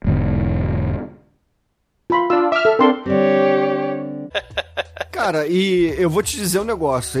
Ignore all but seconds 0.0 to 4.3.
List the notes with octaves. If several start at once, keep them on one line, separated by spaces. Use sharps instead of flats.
E1 G#2 D3
F4 B5 C6
D4 F4 E6
E5 D6 F6
A4
C4 D4 A4 A#4 C6
D3 G3 C4 G4 C#5